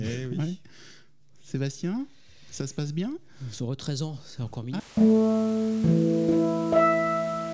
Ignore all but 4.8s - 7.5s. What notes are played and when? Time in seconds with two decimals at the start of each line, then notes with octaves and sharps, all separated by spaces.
4.97 A3
5.84 E3
6.28 E4
6.72 E5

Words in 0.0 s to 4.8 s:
Eh oui. Sébastien? Ça se passe bien Ils auront 13 ans, c'est encore mignon.